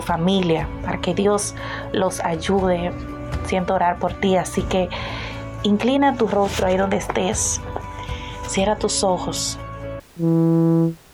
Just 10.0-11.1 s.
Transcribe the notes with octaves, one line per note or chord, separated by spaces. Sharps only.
E3